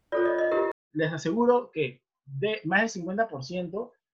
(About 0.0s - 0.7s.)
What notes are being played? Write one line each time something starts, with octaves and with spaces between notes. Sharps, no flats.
F4 A4 C#5 D5
D#5
D#5
E4 G4 A#4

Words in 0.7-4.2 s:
les aseguro que de más del 50%